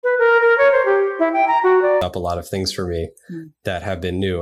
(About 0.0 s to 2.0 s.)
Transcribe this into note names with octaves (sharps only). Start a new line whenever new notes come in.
B4
A#4
A#4
C#5
C5
G4
E4
G5
A#5
F#4
D5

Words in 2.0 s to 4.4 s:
up a lot of things for me mm. that have been new.